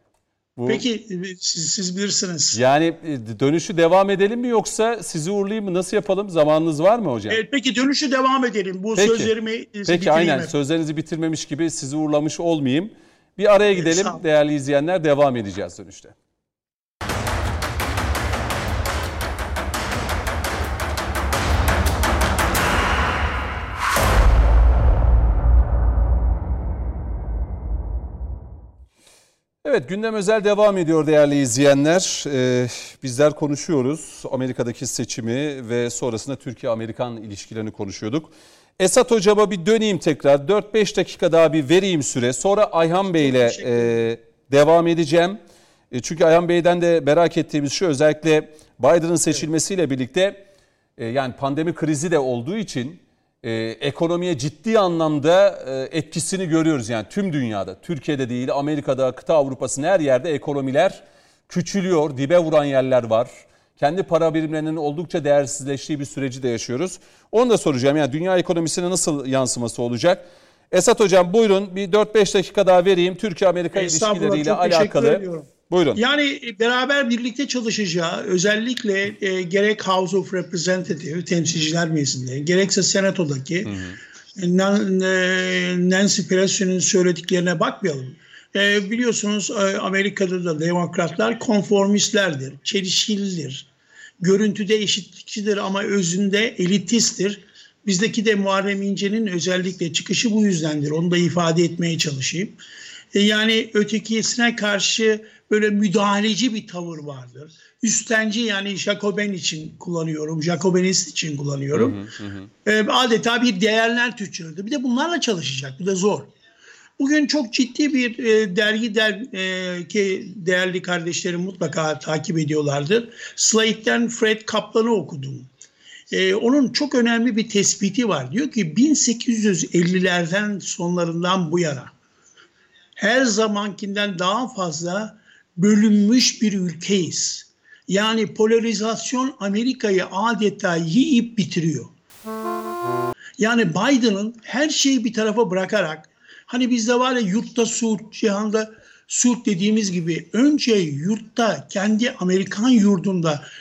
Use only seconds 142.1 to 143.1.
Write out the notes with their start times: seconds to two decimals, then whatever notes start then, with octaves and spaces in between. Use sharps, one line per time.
142.25 A3
142.44 F4
142.64 F4
142.83 B2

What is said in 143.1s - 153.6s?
Yani Biden'ın her şeyi bir tarafa bırakarak hani bizde var ya yurtta sulh, cihanda sulh dediğimiz gibi önce yurtta kendi Amerikan yurdunda